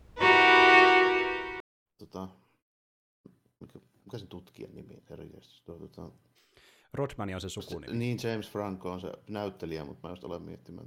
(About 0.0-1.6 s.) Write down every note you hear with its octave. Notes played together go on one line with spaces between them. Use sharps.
E4 F#4 G4 A#4 B4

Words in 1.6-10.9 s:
tota, mikä, mikä sen tutkijan nimi herjästi? Tota, Rodman on se sukunimi. Niin, James Franco on se näyttelijä, mutta mä just olen miettimään.